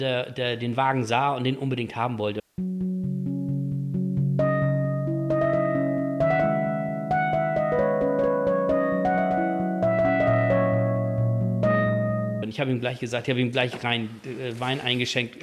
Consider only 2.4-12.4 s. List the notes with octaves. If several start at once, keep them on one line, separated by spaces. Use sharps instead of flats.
F#3
F#3
C#3
C#4
C#3
C#3
F#3
C#3
C#4 D#5
C#3
C#4
E4
E4 D#5
E5
F#3 D#5
C#4
C#4
D#3 E5
F#5
G#3 E5
G#3
D#3
D#3 F#5
D#3 E5
G#3 D#5
B4
G#3 C#5
C#4 B4
C#5
F#3 B4
F#3 C#5
C#4 D#5
F#3
F#5
F#3 E5
F#5
E4
F#3
A#2 E5
E5
C#4 F#5
D#5
A#2 E5
F#3 C#5
A#2
A#2
A#2
F#3
G#3 D#5
A#2
A#2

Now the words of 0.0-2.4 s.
der, der den Wagen sah und den unbedingt haben wollte.